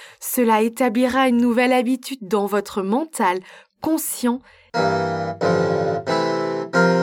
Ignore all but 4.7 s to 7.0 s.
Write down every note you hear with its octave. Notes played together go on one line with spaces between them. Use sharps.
G2 E3 A#3
A1 G2 D3 F3
C3 E3 A3 E4
C3 F3 C4 F4 A#4